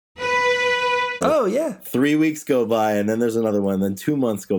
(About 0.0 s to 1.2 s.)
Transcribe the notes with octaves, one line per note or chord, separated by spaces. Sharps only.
B4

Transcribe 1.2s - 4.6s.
oh yeah three weeks go by, and then there's another one, then two months go